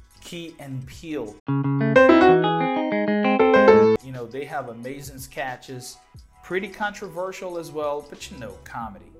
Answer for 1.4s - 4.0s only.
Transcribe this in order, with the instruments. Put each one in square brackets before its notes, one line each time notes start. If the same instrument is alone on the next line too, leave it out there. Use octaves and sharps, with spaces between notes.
[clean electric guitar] C#3
C#3
A3
[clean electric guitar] C4 [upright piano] C5
[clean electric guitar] D#4 [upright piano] E4
[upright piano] F#4
[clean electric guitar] E3
G#4
C4
D#4
G#3
G#3
C4
[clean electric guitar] C4 [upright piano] A4
[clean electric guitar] G#3 [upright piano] C5
[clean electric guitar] A2 [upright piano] A4